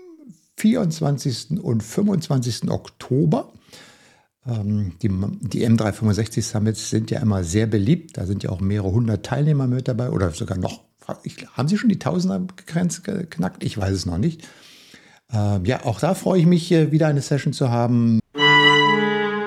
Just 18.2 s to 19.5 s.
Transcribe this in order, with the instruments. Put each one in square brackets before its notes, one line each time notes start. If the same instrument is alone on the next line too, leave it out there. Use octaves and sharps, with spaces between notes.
[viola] D3 B5
G#3